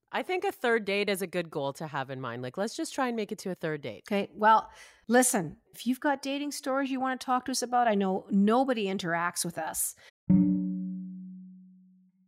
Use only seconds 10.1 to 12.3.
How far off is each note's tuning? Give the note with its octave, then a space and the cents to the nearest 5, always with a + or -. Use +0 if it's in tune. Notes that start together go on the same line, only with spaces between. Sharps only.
F#3 +0 D4 +0